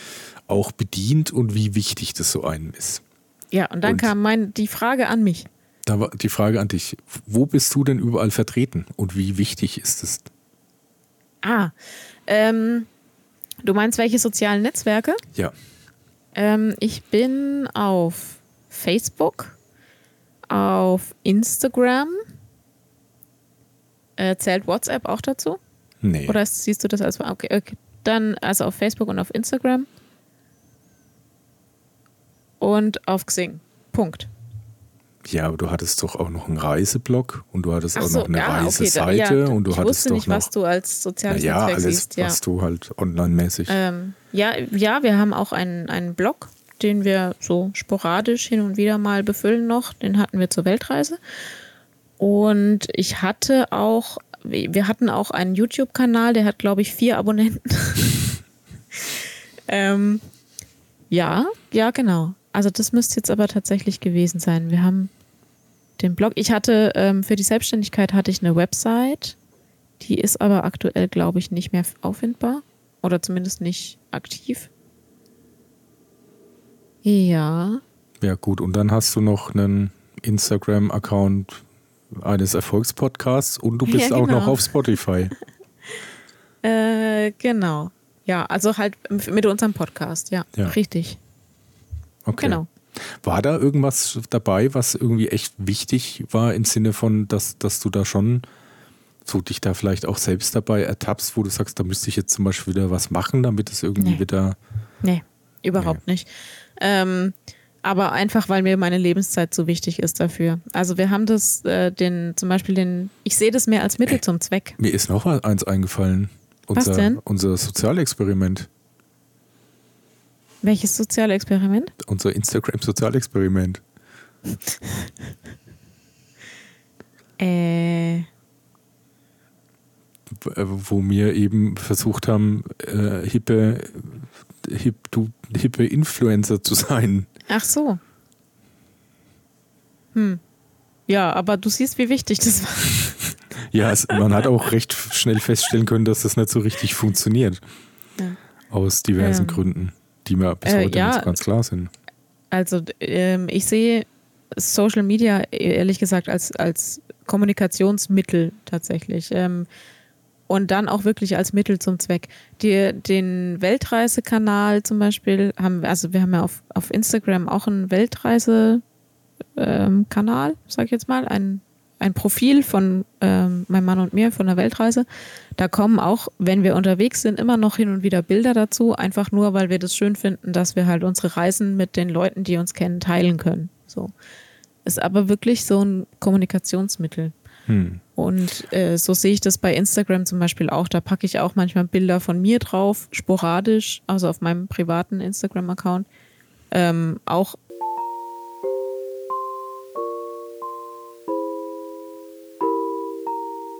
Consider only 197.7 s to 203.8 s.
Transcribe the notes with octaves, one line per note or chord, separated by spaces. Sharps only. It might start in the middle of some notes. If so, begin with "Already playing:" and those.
Already playing: F4 A#4 C#5
A5
A#5
G4 C5
C6
F4 A#4 D5 C#6
C6
E4 G#4 C5 B5
E4 G4 A#4 B5
A#5